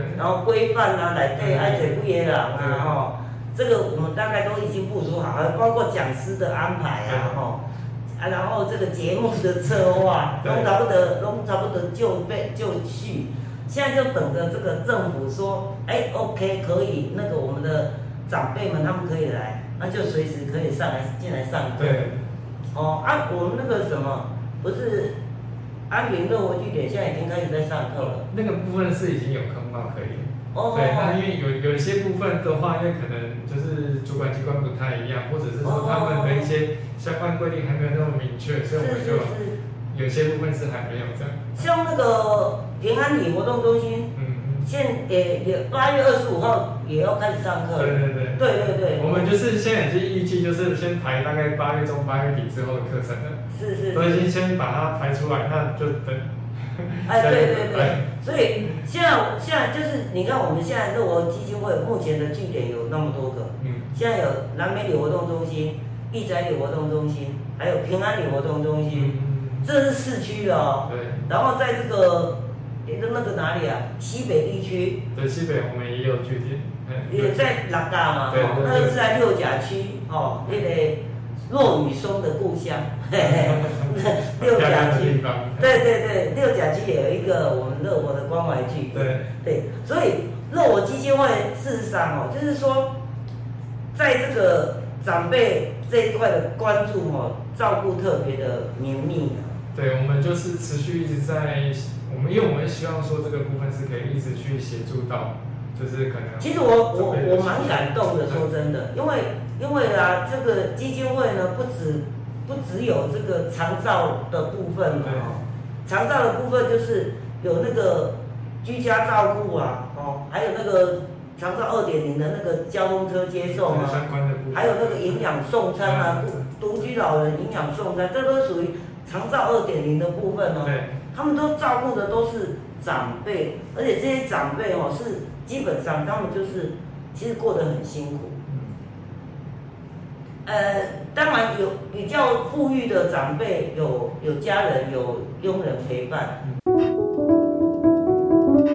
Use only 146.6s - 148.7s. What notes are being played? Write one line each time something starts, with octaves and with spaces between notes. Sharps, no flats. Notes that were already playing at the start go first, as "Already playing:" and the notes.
F#4
E4
F#4
G#4
D4
E4
E4
E4
F#4
E4
C#4
D4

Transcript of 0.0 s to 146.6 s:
然后规范啊，来对爱嘴不野狼啊，哈，这个我们大概都已经部署好，了，包括讲师的安排啊，哈，啊，然后这个节目的策划，拢差不多，拢差不多就备就绪，现在就等着这个政府说，哎，OK，可以，那个我们的 长辈们他们可以来，那就随时可以上来进来上课。对哦，啊，我们那个什么，不是安平乐活据点，现在已经开始在上课了。那个部分是已经有坑嘛，可以。哦。对，那因为有有一些部分的话，因为可能就是主管机关不太一样，或者是说他们的一些相关规定还没有那么明确，所以我们就有些部分是还没有这样。像那个平安里活动中心。嗯。现也也八月二十五号也要开始上课。对对对。对对对。我们就是现在已经预计就是先排大概八月中八月底之后的课程了。是是。都已经先把它排出来，那就等。哎，对对 对。所以现在现在就是你看我们现在乐活基金会目前的据点有那么多个。嗯。现在有南美里活动中心、义宅里活动中心，还有平安里活动中心。嗯。这是市区的哦。对。然后在这个。那个哪里啊？西北地区。对，西北我们也有据点。也在拉达嘛，哦，那个是在六甲区，哦，那个骆雨松的故乡。六甲区。对对对，六甲区也有一个我们乐活的关怀据对。对，所以乐活基金会事实上哦，就是说，在这个长辈这一块的关注哦，照顾特别的绵密啊。对，我们就是持续一直在。我们因为我们希望说这个部分是可以一直去协助到，就就是可能。其实我我我蛮感动的，说真的，因为因为啊，这个基金会呢，不止不只有这个长照的部分嘛，长照的部分就是有那个居家照顾啊，哦，还有那个长照二点零的那个交通车接送啊，还有那个营养送餐啊，独居老人营养送餐，这都属于长照二点零的部分哦。他们都照顾的都是长辈，而且这些长辈哦是基本上他们就是其实过得很辛苦。呃，当然有比较富裕的长辈，有有家人，有佣人陪伴。